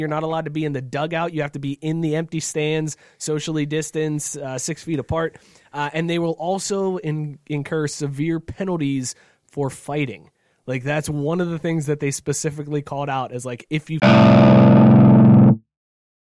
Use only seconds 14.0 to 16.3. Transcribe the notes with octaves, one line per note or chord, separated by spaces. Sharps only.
C2 A2